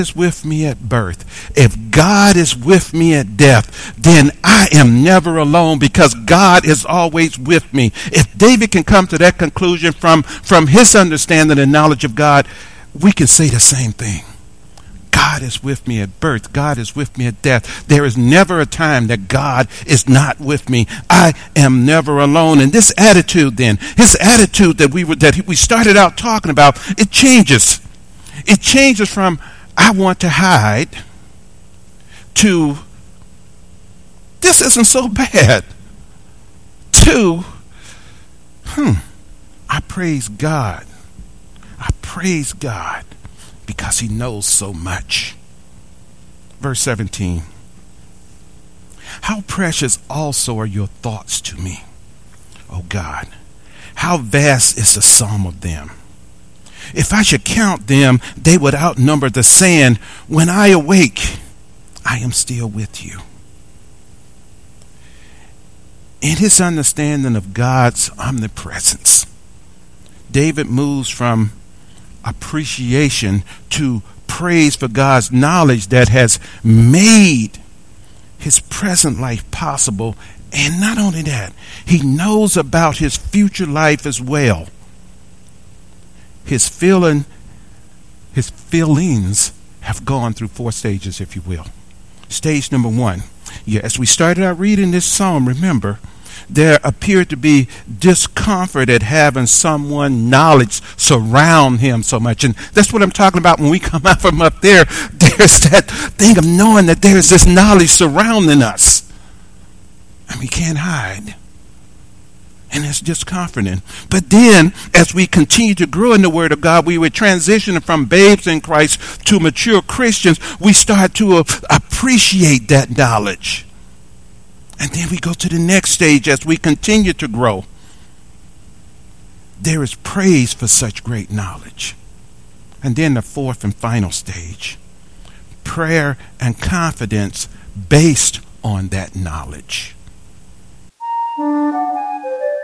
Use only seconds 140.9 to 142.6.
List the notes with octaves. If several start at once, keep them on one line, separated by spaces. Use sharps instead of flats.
A#5
D4
F#5
G#5
C5
D5